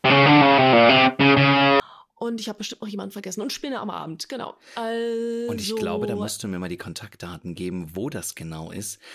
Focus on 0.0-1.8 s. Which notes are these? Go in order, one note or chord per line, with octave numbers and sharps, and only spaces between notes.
C3
C#3
D3
C#3
C3
A#2
C3
C#3
C#3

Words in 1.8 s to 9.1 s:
Und ich habe bestimmt noch jemanden vergessen. Und Spinne am Abend, genau. Also, und ich glaube, da musst du mir mal die Kontaktdaten geben, wo das genau ist,